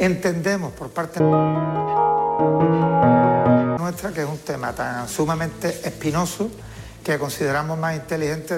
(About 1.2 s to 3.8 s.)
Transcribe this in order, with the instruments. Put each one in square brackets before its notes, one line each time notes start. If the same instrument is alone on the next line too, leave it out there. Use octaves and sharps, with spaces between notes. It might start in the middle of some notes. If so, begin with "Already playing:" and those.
Already playing: [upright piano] D#3 [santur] C#4 F#4 B4
[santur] D#5
E4
G#4
A#3
A#3
[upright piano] D#3 [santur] C#4
[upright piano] E3 [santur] A#4
[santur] C#4
[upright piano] B2 [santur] C#4
[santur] F#4
[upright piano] B2 [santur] D#5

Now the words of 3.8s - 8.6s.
nuestra que es un tema tan sumamente espinoso que consideramos más inteligente